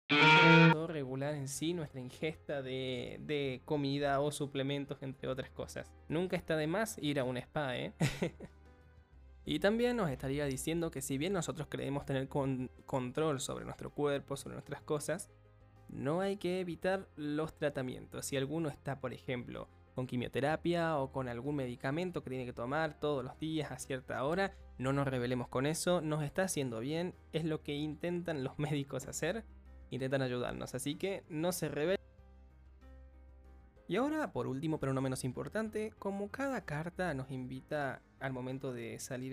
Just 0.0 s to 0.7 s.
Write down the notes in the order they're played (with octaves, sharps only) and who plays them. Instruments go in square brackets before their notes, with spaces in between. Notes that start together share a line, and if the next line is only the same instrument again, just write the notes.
[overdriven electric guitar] D3
[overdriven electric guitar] D#3 [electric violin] A#4
[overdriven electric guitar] F3
E3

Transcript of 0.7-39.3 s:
o regular en sí nuestra ingesta de, comida o suplementos, entre otras cosas. Nunca está de más ir a un spa, ¿eh? y también nos estaría diciendo que si bien nosotros creemos tener control sobre nuestro cuerpo, sobre nuestras cosas, no hay que evitar los tratamientos. Si alguno está, por ejemplo, con quimioterapia o con algún medicamento que tiene que tomar todos los días a cierta hora, no nos rebelemos con eso, nos está haciendo bien, es lo que intentan los médicos hacer intentan ayudarnos, así que no se revelen. Y ahora, por último, pero no menos importante, como cada carta nos invita al momento de salir